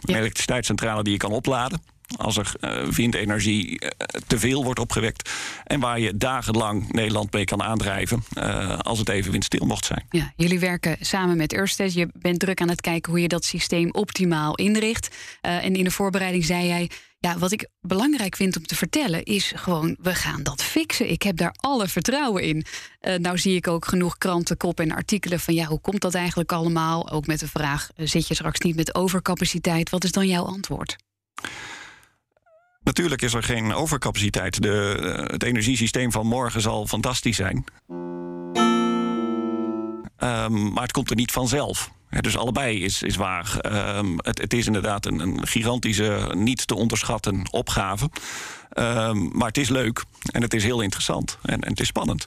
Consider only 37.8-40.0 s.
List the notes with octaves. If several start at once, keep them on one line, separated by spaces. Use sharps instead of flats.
F2
A#3 F4 A5 E6
A2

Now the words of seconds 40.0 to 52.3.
Um, maar het komt er niet vanzelf. Dus allebei is, is waar. Um, het, het, is inderdaad een, een, gigantische, niet te onderschatten opgave. Um, maar het is leuk en het is heel interessant en, en, het is spannend.